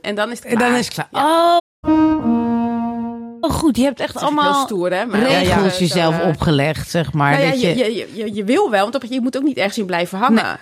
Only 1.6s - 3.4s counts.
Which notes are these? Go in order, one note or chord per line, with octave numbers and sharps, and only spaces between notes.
D#4
A#3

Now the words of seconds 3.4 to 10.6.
Oh, goed. Je hebt echt heel allemaal stoer, hè? Maar regels ja, ja, zo, jezelf opgelegd, zeg maar. Nou ja, dat je, je... je, je, je wil wel, want op, je moet ook niet ergens in blijven hangen.